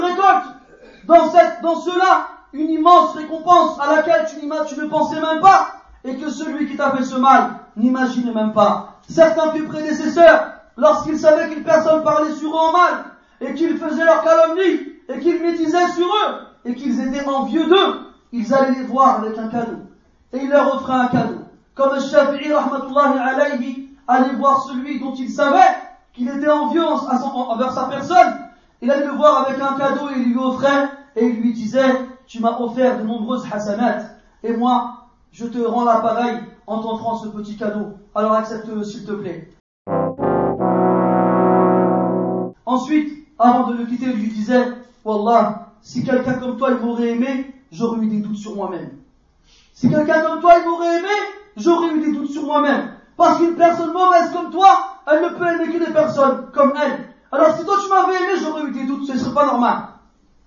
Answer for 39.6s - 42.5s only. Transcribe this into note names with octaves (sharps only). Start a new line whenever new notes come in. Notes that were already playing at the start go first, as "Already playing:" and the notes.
G2 E3 C4
D2 B2 F3 C#4 G4
B2 F#3 C4 E4 F#4